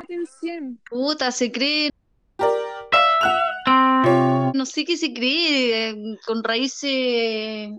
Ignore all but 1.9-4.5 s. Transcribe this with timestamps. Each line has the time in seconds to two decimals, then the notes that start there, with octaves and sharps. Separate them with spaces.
2.39 G4 A#4 D5
2.93 D5 E5 F5
3.21 F#5 F#6 F7
3.67 C4 D7
4.04 C3 F4 C#5